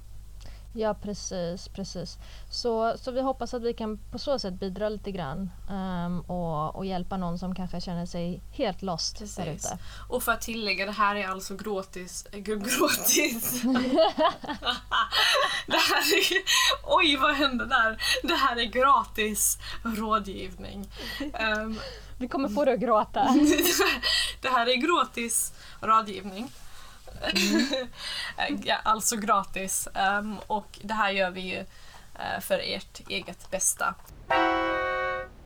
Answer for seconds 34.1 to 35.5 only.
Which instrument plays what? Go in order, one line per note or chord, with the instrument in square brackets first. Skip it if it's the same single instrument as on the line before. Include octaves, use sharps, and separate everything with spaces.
[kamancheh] E4 F#5 [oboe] F#4 [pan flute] C5 [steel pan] E5 G5 A#5
[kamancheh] D#5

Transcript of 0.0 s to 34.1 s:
Ja precis, precis. Så, så vi hoppas att vi kan på så sätt bidra lite grann um, och, och hjälpa någon som kanske känner sig helt lost precis. där ute. Och för att tillägga, det här är alltså gratis. Äh, gratis. det här är, oj vad hände där? Det här är gratis rådgivning. Um, vi kommer få dig att gråta. det här är gratis rådgivning. Mm. alltså gratis. Um, och det här gör vi ju uh, för ert eget bästa.